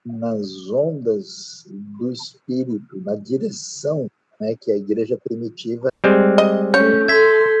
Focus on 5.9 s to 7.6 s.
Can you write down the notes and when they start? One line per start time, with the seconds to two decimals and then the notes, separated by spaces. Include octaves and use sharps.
6.04 G3 G#3 C4
6.38 D#5
6.74 A3 C#4 C#5 G6
7.08 A4 E5 C6 G#6 B6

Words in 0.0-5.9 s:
nas ondas do Espírito, na direção né, que a igreja primitiva